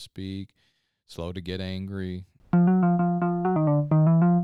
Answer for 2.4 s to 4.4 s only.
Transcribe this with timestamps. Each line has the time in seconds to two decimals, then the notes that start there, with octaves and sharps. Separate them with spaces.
2.53 F3
2.67 F#3
2.83 F3
2.99 F3
3.22 F3
3.45 F#3
3.56 D#3
3.67 D3
3.91 D#3
4.07 E3
4.22 F3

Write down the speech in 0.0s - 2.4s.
speak, slow to get angry,